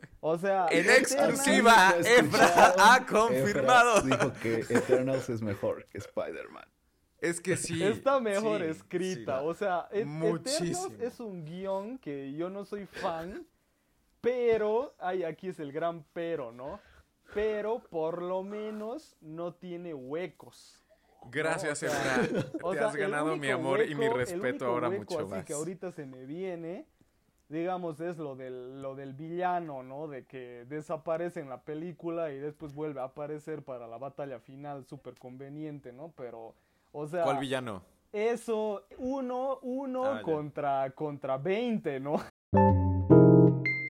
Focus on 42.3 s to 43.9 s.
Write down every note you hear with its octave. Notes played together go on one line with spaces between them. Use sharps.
G2 G3 C5 A5
F#2
C3 F3 D#4 E4 G#4 A#4
C7